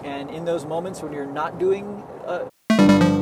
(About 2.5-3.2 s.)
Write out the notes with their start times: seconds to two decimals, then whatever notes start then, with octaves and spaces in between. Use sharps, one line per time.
2.70 A3
2.79 G1 G2 D3 G3
2.90 G3
3.01 F3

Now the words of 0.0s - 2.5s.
and in those moments when you're not doing a,